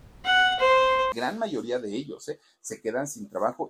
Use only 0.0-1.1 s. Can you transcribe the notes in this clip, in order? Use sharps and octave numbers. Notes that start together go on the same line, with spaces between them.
F#5
C5